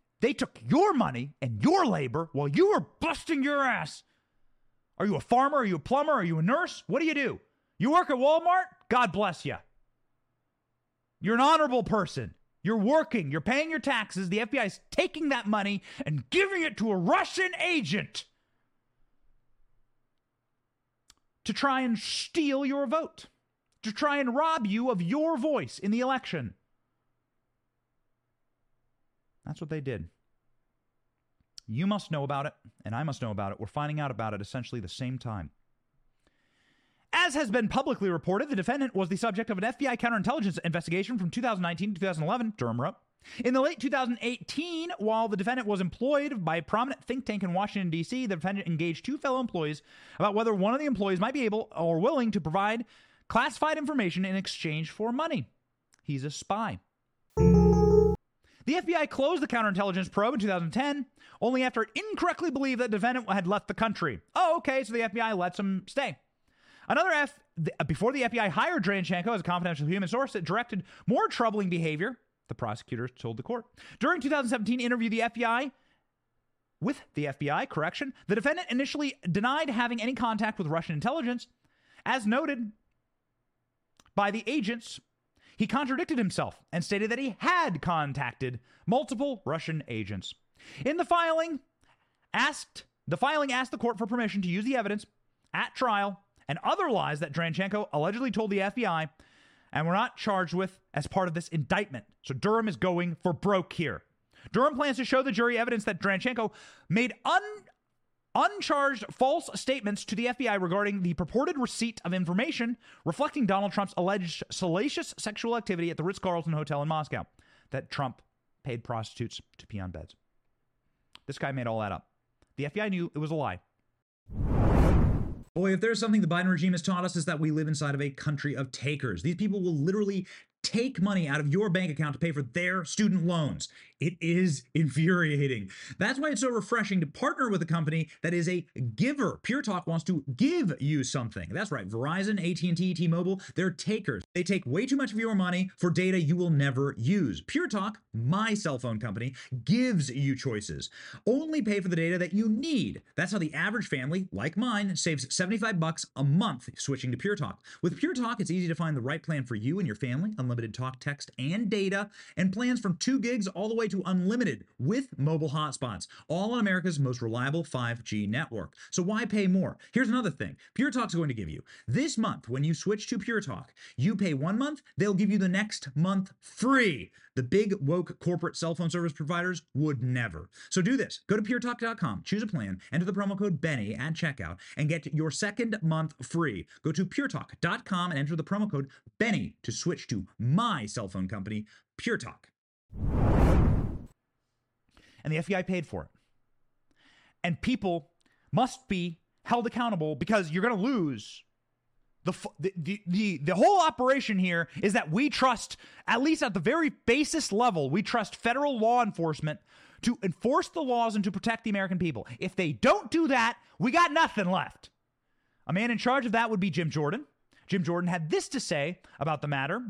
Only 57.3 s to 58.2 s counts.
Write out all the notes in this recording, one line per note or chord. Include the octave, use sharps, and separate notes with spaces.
D2 C3 F3 A4
G#4
G#4
A4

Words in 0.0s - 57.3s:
They took your money and your labor while you were busting your ass. Are you a farmer? Are you a plumber? Are you a nurse? What do you do? You work at Walmart? God bless you. You're an honorable person. You're working. You're paying your taxes. The FBI is taking that money and giving it to a Russian agent to try and steal your vote, to try and rob you of your voice in the election. That's what they did. You must know about it, and I must know about it. We're finding out about it essentially the same time. As has been publicly reported, the defendant was the subject of an FBI counterintelligence investigation from 2019 to 2011, Durham wrote. In the late 2018, while the defendant was employed by a prominent think tank in Washington, D.C., the defendant engaged two fellow employees about whether one of the employees might be able or willing to provide classified information in exchange for money. He's a spy.